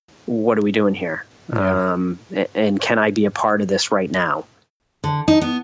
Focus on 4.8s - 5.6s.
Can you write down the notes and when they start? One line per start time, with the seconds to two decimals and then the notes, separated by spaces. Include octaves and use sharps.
5.04 D3
5.28 D#4
5.41 B3